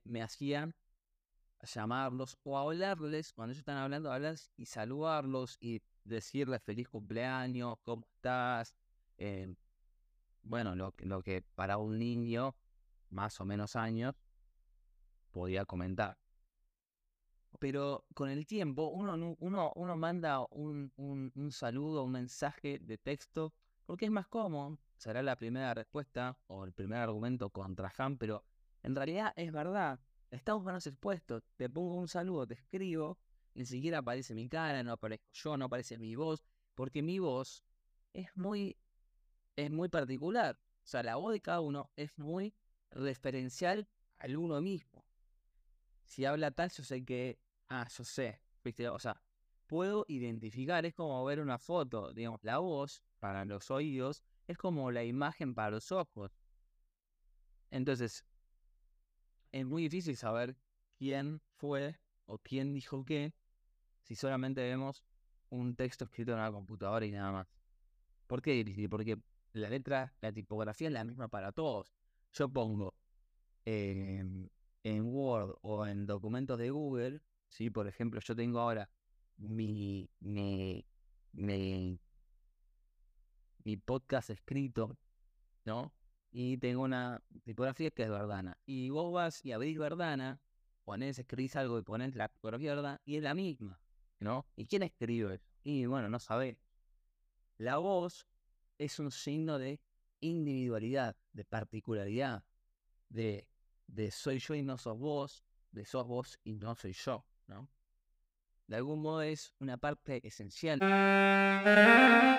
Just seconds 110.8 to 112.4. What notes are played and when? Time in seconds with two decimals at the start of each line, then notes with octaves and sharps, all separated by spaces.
110.81 G3
111.65 G#3
111.76 G#3
111.86 A#3
111.97 C4
112.08 A#3
112.22 C4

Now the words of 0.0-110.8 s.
me hacían llamarlos o hablarles, cuando ellos están hablando, hablarles y saludarlos y decirle feliz cumpleaños, ¿cómo estás? Eh, bueno, lo, que para un niño, más o menos años, podía comentar. Pero con el tiempo uno, uno, manda un, un, saludo, un mensaje de texto, porque es más cómodo. Será la primera respuesta o el primer argumento contra Han, pero en realidad es verdad. Estamos menos expuestos. Te pongo un saludo, te escribo, ni siquiera aparece mi cara, no aparezco yo, no aparece mi voz, porque mi voz es muy, es muy particular. O sea, la voz de cada uno es muy referencial al uno mismo. si habla tal, yo sé que, ah, yo sé. O sea, puedo identificar, es como ver una foto, digamos, la voz para los oídos es como la imagen para los ojos. Entonces, es muy difícil saber quién fue o quién dijo qué si solamente vemos un texto escrito en una computadora y nada más. ¿Por qué difícil? Porque la letra, la tipografía es la misma para todos. Yo pongo en Word o en documentos de Google, ¿sí? por ejemplo, yo tengo ahora mi, mi, mi, mi podcast escrito, ¿no? Y tengo una tipografía que es Verdana. Y vos vas y abrís Verdana, ponés, escribís algo y ponés la tipografía Verdana y es la misma, ¿no? ¿Y quién escribe eso? Y bueno, no sabés. La voz es un signo de individualidad, de particularidad, de, de soy yo y no sos vos, de sos vos y no soy yo, ¿no? De algún modo es una parte esencial